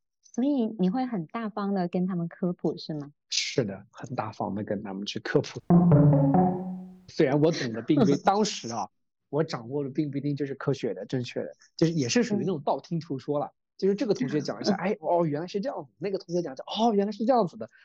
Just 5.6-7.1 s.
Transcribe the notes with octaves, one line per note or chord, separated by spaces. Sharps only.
F3
D3
C#4
F#3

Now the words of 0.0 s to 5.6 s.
所以你会很大方的跟他们科普是吗？是的，很大方的跟他们去科普。